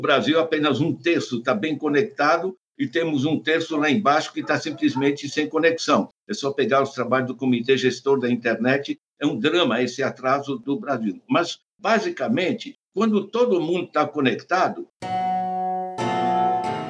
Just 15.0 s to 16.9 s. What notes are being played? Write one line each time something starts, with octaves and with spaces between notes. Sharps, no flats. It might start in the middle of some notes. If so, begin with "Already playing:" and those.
F#3
B2 F#3 A3 F4 A4
C3 D#3 E3 A3